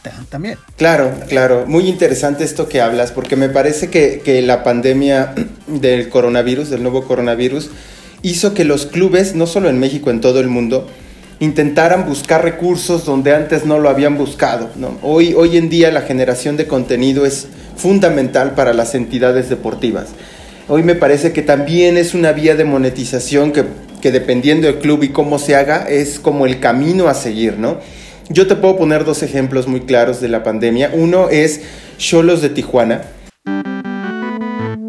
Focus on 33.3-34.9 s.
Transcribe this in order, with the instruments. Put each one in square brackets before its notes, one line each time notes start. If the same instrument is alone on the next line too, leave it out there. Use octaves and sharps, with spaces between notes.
[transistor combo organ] G3 [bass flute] D4
[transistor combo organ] G3 [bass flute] C4
[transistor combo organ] G3 [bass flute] B3
[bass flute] A3 [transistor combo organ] F#4
[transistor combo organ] B3
B3
A2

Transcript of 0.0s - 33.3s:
también. Claro, claro. Muy interesante esto que hablas, porque me parece que, que la pandemia del coronavirus, del nuevo coronavirus, hizo que los clubes, no solo en México, en todo el mundo, intentaran buscar recursos donde antes no lo habían buscado. Hoy, hoy en día la generación de contenido es fundamental para las entidades deportivas. Hoy me parece que también es una vía de monetización que que dependiendo del club y cómo se haga, es como el camino a seguir, ¿no? Yo te puedo poner dos ejemplos muy claros de la pandemia. Uno es Cholos de Tijuana.